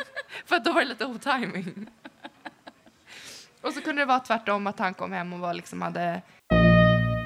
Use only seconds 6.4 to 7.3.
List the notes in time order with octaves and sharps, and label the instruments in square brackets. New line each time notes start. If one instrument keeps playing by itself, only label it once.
[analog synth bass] A#1 [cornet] D#5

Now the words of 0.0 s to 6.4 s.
För då var det lite otiming. och så kunde det vara tvärtom att han kom hem och var liksom hade